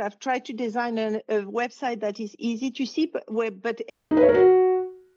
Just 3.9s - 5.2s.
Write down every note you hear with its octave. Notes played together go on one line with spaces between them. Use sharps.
D#4
B4
C#5
A#4
F#4